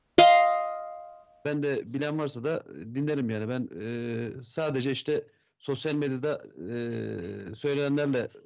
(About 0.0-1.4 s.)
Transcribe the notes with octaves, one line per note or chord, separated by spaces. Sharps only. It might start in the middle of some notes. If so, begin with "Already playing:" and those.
D#5 F5 C6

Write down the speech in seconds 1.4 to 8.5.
Ben de bilen varsa da dinlerim yani. Ben e, sadece işte sosyal medyada e, söylenenlerle